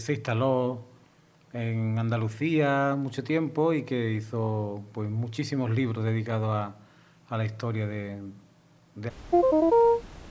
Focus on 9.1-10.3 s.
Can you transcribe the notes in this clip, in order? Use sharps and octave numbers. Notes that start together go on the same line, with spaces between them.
F4
C5
D#4
E4
A#4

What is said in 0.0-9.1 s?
se instaló en Andalucía mucho tiempo y que hizo pues muchísimos libros dedicados a, a la historia de, de,